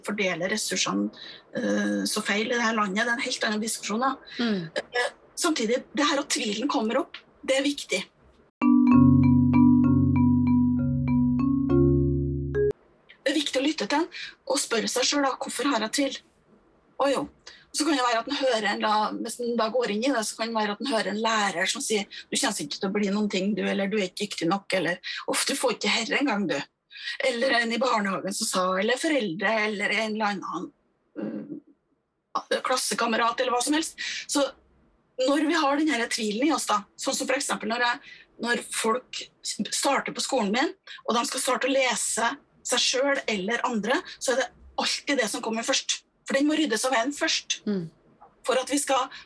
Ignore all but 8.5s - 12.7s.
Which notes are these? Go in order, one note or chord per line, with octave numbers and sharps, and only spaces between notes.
B3 D4
B3
F#2 C#3 C#4
B3
B3 D4
F#2 C#3 C#4
B3
B3
D2 C#3
B3
C#4
D2 C#3 C#4 F4
G#4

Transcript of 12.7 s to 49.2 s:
Det er viktig å lytte til den og spørre seg sjøl hvorfor har jeg tvil. Og jo, så kan det være at den hører en, Hvis en da går inn i det, så kan det være at en hører en lærer som sier du kommer ikke til å bli noen ting, du, eller du er ikke dyktig nok, eller uff, du får ikke herre engang, du. Eller en i barnehagen som sa, eller foreldre, eller en eller annen øh, klassekamerat, eller hva som helst. Så når vi har denne tvilen i oss, da, sånn som f.eks. Når, jeg- når folk starter på skolen min, og de skal starte å lese seg sjøl eller andre, så er det alltid det som kommer først. For den må ryddes av veien først. Mm. For at vi skal